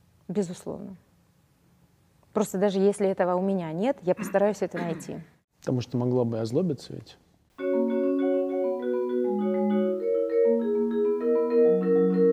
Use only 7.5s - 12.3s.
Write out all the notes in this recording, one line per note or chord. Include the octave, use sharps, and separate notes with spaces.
C#4 F#4 C#5
A#3
C#4 F#4 C#5
C#4
F#4 C#5 F#5
C#4
F#4 C#5 F#5
B3
F#4 B4
B3
F#4 B4
G#3
D#4 F#4 C#5
G#3
D#4 F#4 C#5
E4
A#4 C#5
E4
A#4 C#5
A#3
E4 G#4
A#3
E4 G#4
B3
E4 A#4 D#5
B3
E4 A#4 D#5
F#3
C#4 E4 A#4
F#3
C#4 E4 A#4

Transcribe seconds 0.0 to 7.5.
безусловно. Просто даже если этого у меня нет, я постараюсь это найти. Потому что могла бы озлобиться ведь?